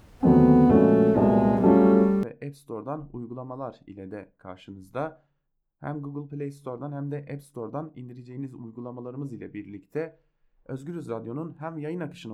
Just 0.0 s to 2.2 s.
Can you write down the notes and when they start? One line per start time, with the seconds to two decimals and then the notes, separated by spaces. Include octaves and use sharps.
0.23 D#2 D3 F#3 A3 B3 C4
0.69 A#2 F3 G#3 A3 C#4 F#4
1.15 C2 A#2 F#3 G#3 B3 D4
1.62 F#3 G3 A3 C#4 F4 A4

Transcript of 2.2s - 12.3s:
ve App Store'dan uygulamalar ile de karşınızda. Hem Google Play Store'dan hem de App Store'dan indireceğiniz uygulamalarımız ile birlikte Özgürüz Radyo'nun hem yayın akışına